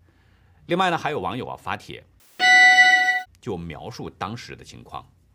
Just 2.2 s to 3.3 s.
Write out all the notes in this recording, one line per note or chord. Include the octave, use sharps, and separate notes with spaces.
F#5 B6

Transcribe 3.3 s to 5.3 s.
就描述当时的情况。